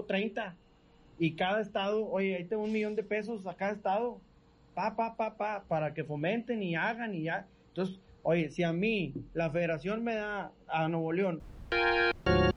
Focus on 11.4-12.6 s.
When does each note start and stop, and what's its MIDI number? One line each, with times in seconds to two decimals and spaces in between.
11.72 12.11 65
11.72 12.11 70
11.72 12.11 79
11.72 12.11 80
12.26 12.51 38
12.26 12.51 44
12.26 12.51 53
12.26 12.51 66
12.26 12.51 73
12.26 12.51 89